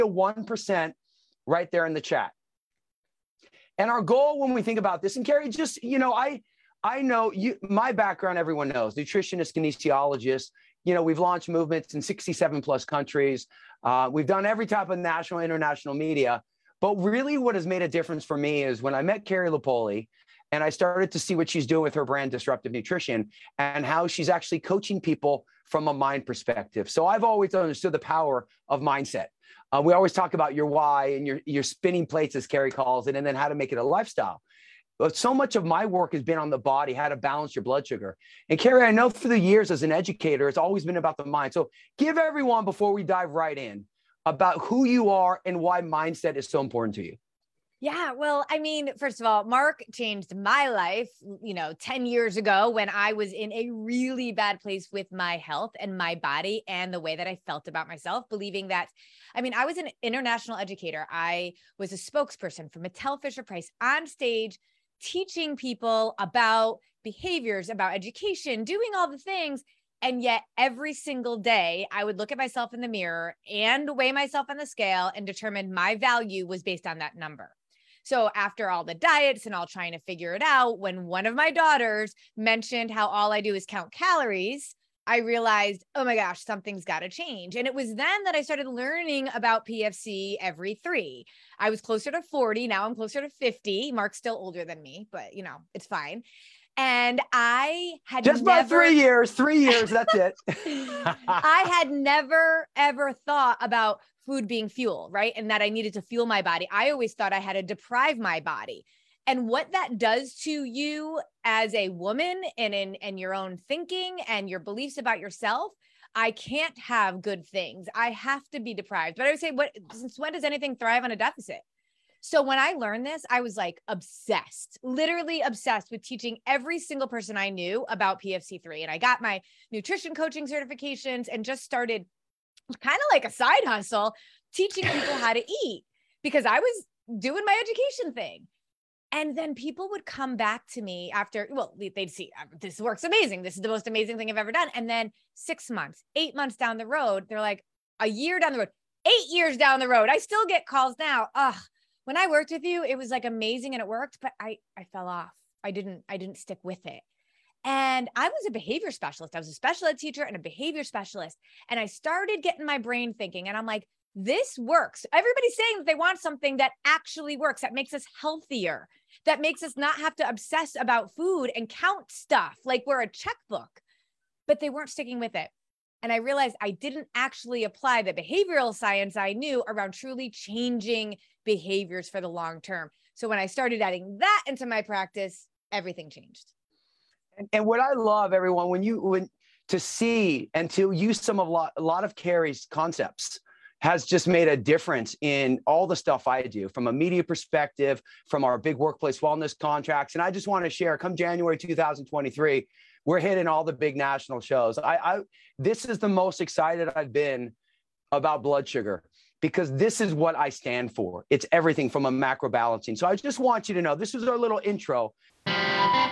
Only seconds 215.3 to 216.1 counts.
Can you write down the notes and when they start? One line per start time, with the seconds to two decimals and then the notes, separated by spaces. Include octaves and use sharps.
215.47 F3 G3
215.78 B5
215.94 C4 D4